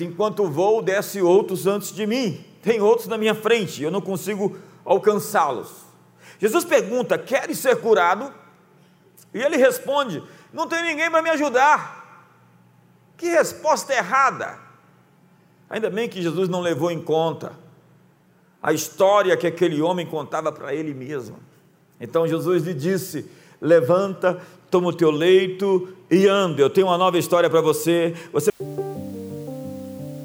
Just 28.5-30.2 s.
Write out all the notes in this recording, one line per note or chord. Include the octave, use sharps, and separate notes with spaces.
D3 G4
G4
G2 C4
A#3
D3 A#3
C4
G2
D3